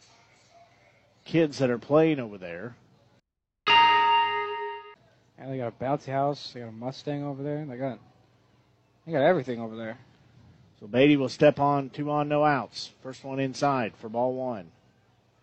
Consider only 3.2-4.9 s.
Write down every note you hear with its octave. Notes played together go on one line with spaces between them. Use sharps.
G#4 A#5